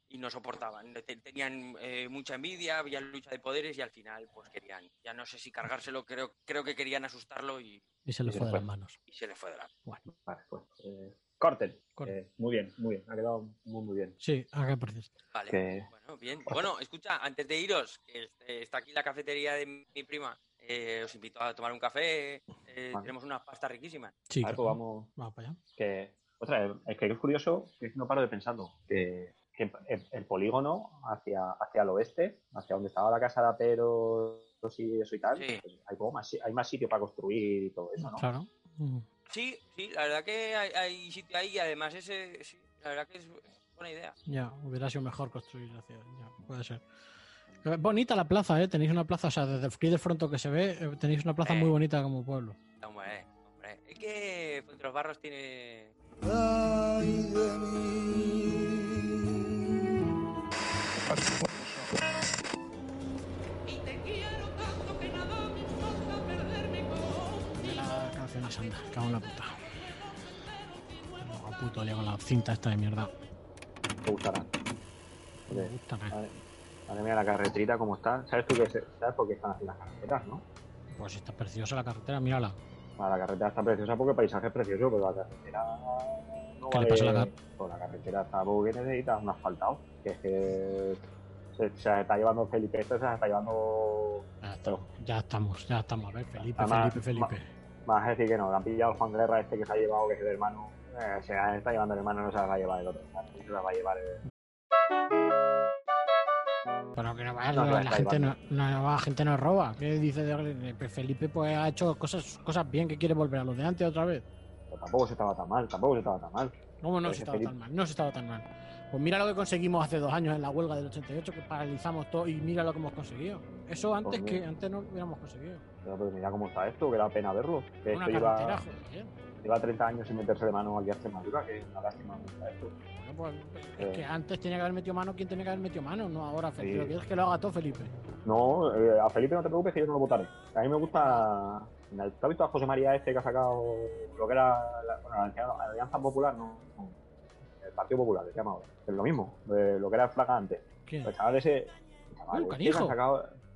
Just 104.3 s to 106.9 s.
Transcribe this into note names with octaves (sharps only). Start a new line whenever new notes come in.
C#5 E5
D4 F#4
C#3 G#3 E4 G#4
C#5 E5
D5 F#5
C#5 E5
D5 F#5
C#5 E5
B2 G#3 D5 F#5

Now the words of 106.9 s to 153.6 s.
Pero que no va, No, no, la, gente no, no- la gente no roba. ¿Qué dice de pues Felipe? Pues ha hecho cosas, cosas bien que quiere volver a los de antes otra vez. Pero tampoco se estaba tan mal, tampoco se estaba tan mal. ¿Cómo no se estaba tan mal? No se estaba tan mal. Pues mira lo que conseguimos hace dos años en la huelga del 88, que paralizamos todo y mira lo que hemos conseguido. Eso antes Pues que mira. antes no lo hubiéramos conseguido. Pero, pero mira cómo está esto, que da pena verlo. Que Una esto lleva, joder. lleva 30 años sin meterse de mano aquí a Extremadura, que es una lástima esto. Bueno, pues, Eh. es que antes tenía que haber metido mano quien tenía que haber metido mano, no ahora. Felipe. Sí. Lo que quieres que lo haga todo Felipe. No, eh, a Felipe no te preocupes que yo no lo votaré. A mí me gusta. ¿Te has visto a José María este que ha sacado lo que era la, bueno, la Alianza Popular? No, no, el Partido Popular, que se llama ahora. Es lo mismo, de lo que era el Flaga antes. ¿Quién? El chaval ese. el chaval Un canijo. sacado-